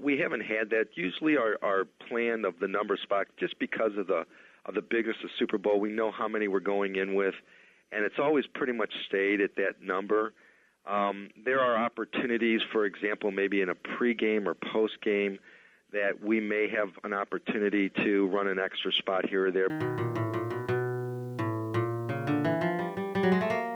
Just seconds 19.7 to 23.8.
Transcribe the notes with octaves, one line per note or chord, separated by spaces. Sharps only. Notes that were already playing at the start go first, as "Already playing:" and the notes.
Already playing: D#3
B2
A#2
A2
A#2
B2
B2
A2
A#2
C#3
D3
E3
F3
G3
G3
G3
F#3
G#3
A3
A#3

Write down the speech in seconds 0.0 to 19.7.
We haven't had that. Usually, our our plan of the number spots, just because of the of the biggest of Super Bowl, we know how many we're going in with, and it's always pretty much stayed at that number. Um, there are opportunities, for example, maybe in a pregame or postgame that we may have an opportunity to run an extra spot here or there.